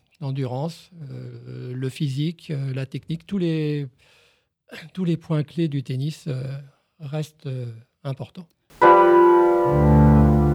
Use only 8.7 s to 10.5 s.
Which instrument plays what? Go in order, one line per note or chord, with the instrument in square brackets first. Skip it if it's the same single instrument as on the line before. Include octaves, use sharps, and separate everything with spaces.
[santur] F3 G3 B4
[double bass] D2 D3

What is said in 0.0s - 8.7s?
L'endurance, le physique, la technique, tous les, tous les points clés du tennis euh, important.